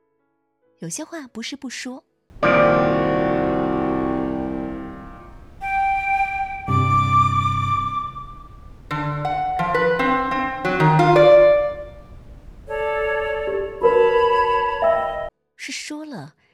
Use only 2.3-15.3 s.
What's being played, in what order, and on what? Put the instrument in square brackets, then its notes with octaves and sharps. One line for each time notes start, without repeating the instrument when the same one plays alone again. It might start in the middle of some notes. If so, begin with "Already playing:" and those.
[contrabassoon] C2 [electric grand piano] A#2 D#3 G3 [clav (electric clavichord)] F3 D5 [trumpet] F#4
[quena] G5
[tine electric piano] G2 C3 [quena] D6
[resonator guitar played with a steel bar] D3
F#5
F3
B4
C4
C4
F#3
D#3
F4
D5
[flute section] A4 C#5 D5
[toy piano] G4
[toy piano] F#4 A#4 B4 [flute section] C#5 A5 B5
[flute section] D#5 [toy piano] E5 G5 E6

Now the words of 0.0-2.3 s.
有些话不是不说，